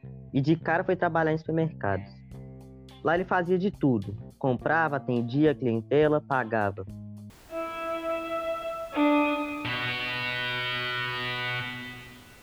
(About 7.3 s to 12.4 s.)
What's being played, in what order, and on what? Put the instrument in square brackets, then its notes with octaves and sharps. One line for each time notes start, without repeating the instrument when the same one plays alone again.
[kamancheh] E4 E5
E5
D4 D#6
[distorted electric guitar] B2 B3